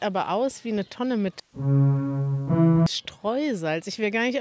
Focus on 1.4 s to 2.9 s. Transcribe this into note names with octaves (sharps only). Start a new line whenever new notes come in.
C#3
E3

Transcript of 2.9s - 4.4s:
Streusalz. Ich wäre gar nicht